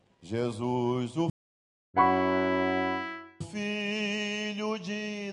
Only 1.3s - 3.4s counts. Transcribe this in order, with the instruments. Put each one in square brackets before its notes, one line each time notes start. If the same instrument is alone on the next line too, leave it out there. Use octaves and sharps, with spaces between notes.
[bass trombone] F#2 [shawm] E4 [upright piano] F#5 B5 C#6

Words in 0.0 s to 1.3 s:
Jesus, o